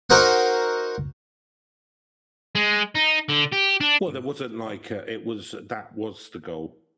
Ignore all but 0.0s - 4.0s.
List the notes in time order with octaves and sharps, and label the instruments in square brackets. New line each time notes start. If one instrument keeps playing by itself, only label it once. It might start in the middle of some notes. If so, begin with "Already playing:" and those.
[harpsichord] D#4 F#4 A#4 C5 D#5 F#5
[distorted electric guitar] G#3
D#4
D3
G4
D4